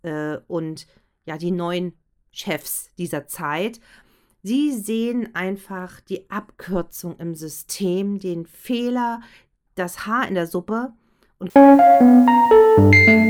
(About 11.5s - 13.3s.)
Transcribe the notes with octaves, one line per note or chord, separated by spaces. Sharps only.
C#4
F5
B3
A#5
A4
G2
C7
A3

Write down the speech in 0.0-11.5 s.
äh, und ja, die neuen Chefs dieser Zeit. Sie sehen einfach die Abkürzung im System, den Fehler, das Haar in der Suppe und